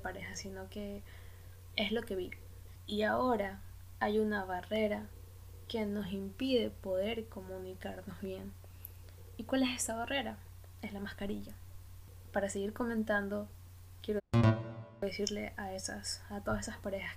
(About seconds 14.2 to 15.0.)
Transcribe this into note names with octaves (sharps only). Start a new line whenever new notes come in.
A#2
A2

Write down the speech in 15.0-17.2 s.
decirle a esas, a todas esas parejas